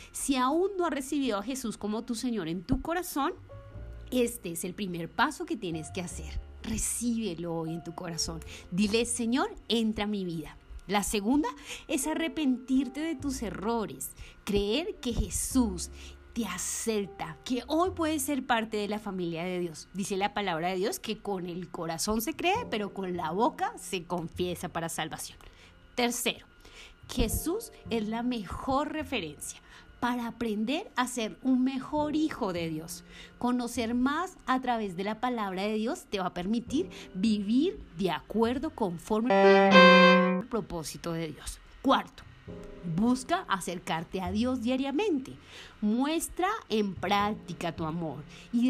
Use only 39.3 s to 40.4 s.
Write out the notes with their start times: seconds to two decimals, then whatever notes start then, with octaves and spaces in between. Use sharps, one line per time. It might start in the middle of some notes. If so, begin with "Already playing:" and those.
Already playing: G3
39.44 G4
39.72 F#3 C5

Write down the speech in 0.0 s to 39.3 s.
si aún no has recibido a Jesús como tu Señor en tu corazón, este es el primer paso que tienes que hacer. Recíbelo hoy en tu corazón. Dile, Señor, entra a mi vida. La segunda es arrepentirte de tus errores, creer que Jesús te acepta, que hoy puedes ser parte de la familia de Dios. Dice la palabra de Dios que con el corazón se cree, pero con la boca se confiesa para salvación. Tercero, Jesús es la mejor referencia para aprender a ser un mejor hijo de Dios. Conocer más a través de la palabra de Dios te va a permitir vivir de acuerdo conforme